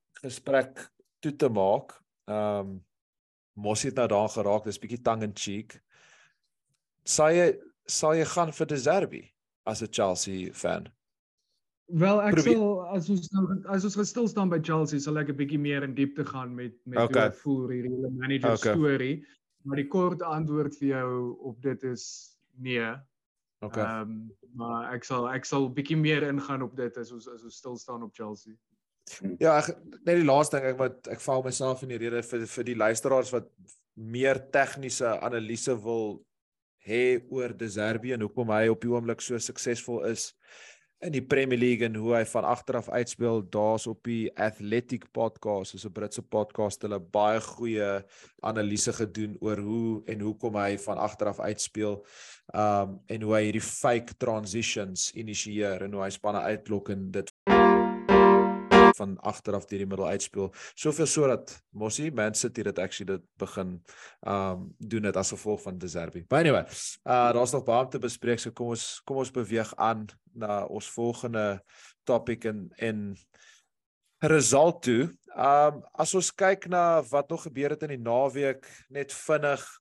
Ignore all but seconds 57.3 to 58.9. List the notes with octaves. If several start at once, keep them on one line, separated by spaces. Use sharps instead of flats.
G3 A#3 F4
G3 A#3 F4
G3 A#3 F4